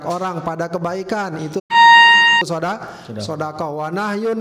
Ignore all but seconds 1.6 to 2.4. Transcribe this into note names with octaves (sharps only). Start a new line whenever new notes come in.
A#5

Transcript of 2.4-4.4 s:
soda Sodakoh. Wa nahyun